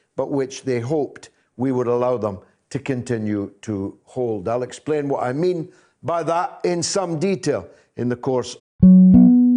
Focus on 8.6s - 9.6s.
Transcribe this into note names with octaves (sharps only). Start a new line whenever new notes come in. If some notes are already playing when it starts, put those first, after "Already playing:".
F#3
B3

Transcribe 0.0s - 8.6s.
but which they hoped we would allow them to continue to hold. I'll explain what I mean by that in some detail in the course